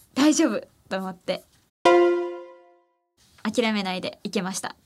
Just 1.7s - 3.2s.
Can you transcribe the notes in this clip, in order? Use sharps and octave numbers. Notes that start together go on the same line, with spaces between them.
F4 C5 F5 B5